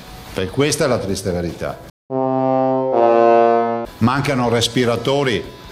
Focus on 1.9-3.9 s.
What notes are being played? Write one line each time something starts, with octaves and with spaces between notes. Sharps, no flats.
C3
A#2